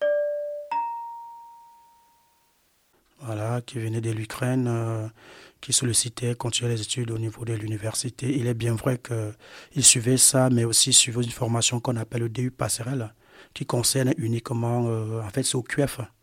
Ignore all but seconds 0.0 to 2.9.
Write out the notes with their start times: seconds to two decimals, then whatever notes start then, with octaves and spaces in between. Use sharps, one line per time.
0.02 D5
0.71 A#5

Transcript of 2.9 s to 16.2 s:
voilà, qui venaient de l'Ukraine, euh, qui sollicitaient continuer les études au niveau de l'université. Il est bien vrai qu'ils suivaient ça, mais aussi suivaient une formation qu'on appelle le DU passerelle, qui concerne uniquement, euh, en fait, c'est au QF.